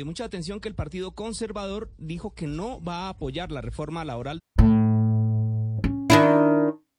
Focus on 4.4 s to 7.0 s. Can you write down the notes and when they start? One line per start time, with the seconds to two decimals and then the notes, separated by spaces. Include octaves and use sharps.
4.59 A2
5.84 C#4
6.10 D#3 D4 E4